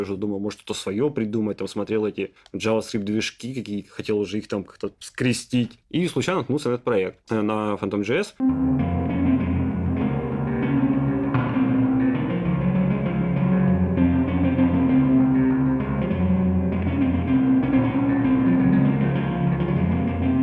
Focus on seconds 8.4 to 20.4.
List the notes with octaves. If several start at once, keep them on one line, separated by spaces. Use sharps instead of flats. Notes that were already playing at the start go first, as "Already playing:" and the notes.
Already playing: C4
D#2
C#3
F2 A#3
C3
F2 C#4
C3 C4
F2 G#3
C3
F2
C3
G#3
C#2 A#3
C3
C#2
C3
C#2 C#4
C3
C#2
C3
C2
A#2 C#4
C2 C4
A#2
C2
A#2
C2 D#3
A#2 F3
C#2 F3
C#3 F#3
C#2 F#3
C#3 G#3
C#2 F3
C#3
C#2 F#3
C#3
F2
C3
F2 C4
C3
F2 C#4
C3 C4
F2 C4
C3 A#3
C#2 C4
C3
C#2
C3
C#2
C3
C#2 G#3
C3
F3
F2 F#3
C3
F2
C3
F2 G#3
C3 C#4
F2 C4
C3 A#3
C4
C2
A#2
C2 C#4
C4
A#2
C#4
C2
A#2
C2 C4
A#2
F3
C#2
F#3
C#3 G#3
C#2 A#3
C#3 F3
C#2 F3
C#3
C#2
D#3
C#3 F3
F#3
F2 G#3
C3 A#3
F2 A#3
C3 C4